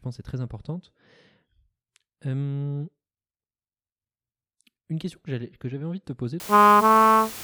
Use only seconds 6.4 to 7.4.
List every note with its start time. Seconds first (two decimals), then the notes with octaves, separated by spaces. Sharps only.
6.51 G#3
6.81 A3